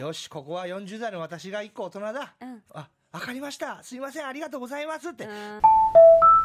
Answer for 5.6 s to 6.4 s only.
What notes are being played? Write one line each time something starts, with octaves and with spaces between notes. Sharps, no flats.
A5
E5
E6